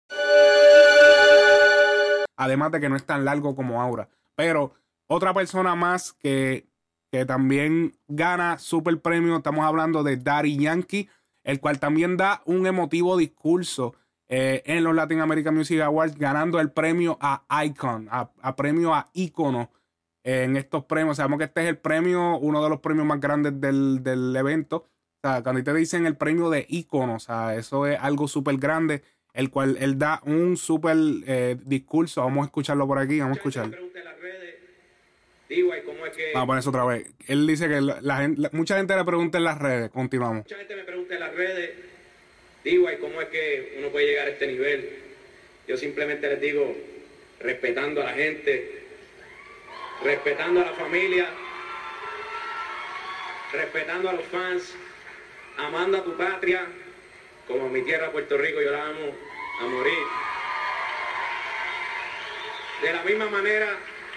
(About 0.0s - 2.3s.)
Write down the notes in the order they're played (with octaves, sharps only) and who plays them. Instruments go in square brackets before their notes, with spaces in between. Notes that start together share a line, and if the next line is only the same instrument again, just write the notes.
[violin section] G#4 D5 F#6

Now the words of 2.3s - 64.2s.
Además de que no es tan largo como Aura. Pero otra persona más que, que también gana super premio, estamos hablando de Daddy Yankee, el cual también da un emotivo discurso eh, en los Latin American Music Awards, ganando el premio a Icon, a, a premio a ícono eh, en estos premios. Sabemos que este es el premio, uno de los premios más grandes del, del evento. O sea, cuando te dicen el premio de ícono, o sea, eso es algo súper grande, el cual él da un súper eh, discurso. Vamos a escucharlo por aquí, vamos a Mucha escuchar. gente me pregunta en las redes, digo, ¿y cómo es que Vamos a poner eso otra vez. Él dice que la, la- mucha gente le pregunta en las redes. Continuamos. mucha gente me pregunta en las redes, digo, ¿y cómo es que uno puede llegar a este nivel? Yo simplemente les digo, respetando a la gente, respetando a la familia, respetando a los fans, amando a tu patria, como mi tierra Puerto Rico, yo la amo a morir. De la misma manera,